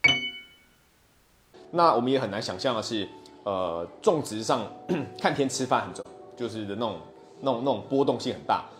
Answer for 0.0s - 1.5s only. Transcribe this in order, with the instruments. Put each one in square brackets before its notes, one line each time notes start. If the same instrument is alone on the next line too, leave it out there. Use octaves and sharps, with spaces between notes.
[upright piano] C#7 F#7